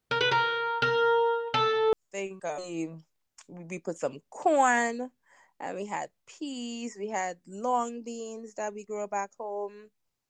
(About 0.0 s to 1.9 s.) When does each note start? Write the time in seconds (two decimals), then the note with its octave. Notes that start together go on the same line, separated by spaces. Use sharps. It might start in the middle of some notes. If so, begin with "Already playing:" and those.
0.11 A#4
0.21 B4
0.31 A#4
0.82 A#4
1.54 A4